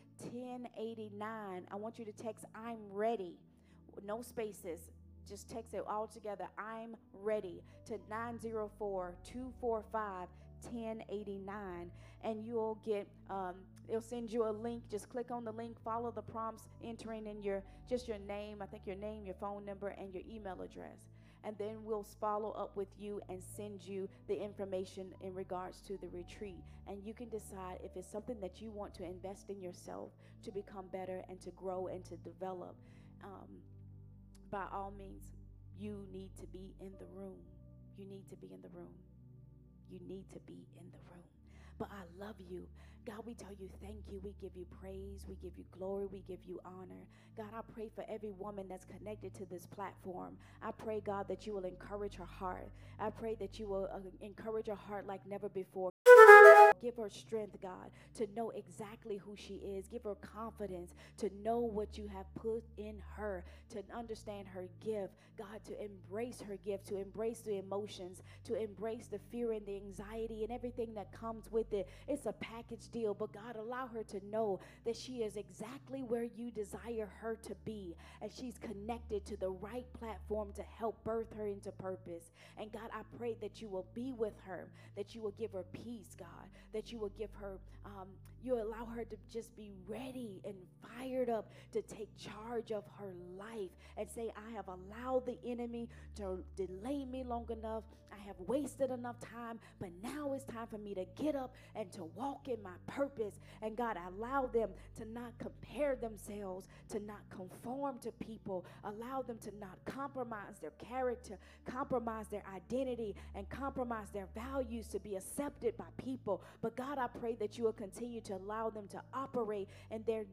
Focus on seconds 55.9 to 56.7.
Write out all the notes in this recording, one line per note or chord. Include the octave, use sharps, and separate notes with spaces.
B4
A4
G#4
E5
G#5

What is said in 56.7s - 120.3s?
Give her strength, God, to know exactly who she is. Give her confidence to know what you have put in her, to understand her gift. God, to embrace her gift, to embrace the emotions, to embrace the fear and the anxiety and everything that comes with it. It's a package deal, but God, allow her to know that she is exactly where you desire her to be and she's connected to the right platform to help birth her into purpose. And God, I pray that you will be with her, that you will give her peace, God, that you will give her, um, you allow her to just be ready and fired up to take charge of her life and say, I have allowed the enemy to delay me long enough. I have wasted enough time, but now it's time for me to get up and to walk in my purpose and God, allow them to not compare themselves, to not conform to people. Allow them to not compromise their character, compromise their identity, and compromise their values to be accepted by people. But God, I pray that you will continue to allow them to operate in their